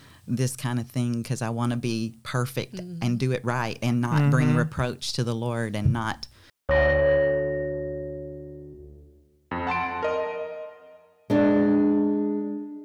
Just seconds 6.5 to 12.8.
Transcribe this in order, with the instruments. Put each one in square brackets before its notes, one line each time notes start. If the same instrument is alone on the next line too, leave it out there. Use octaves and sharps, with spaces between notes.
[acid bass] D2 [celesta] C#5 A#6
[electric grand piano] F2
F#5 A5 C6 D7
A#4 D#5
[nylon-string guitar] G#3 D4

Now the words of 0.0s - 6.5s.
this kind of thing because I want to be perfect mm-hmm. and do it right and not mm-hmm. bring reproach to the Lord and not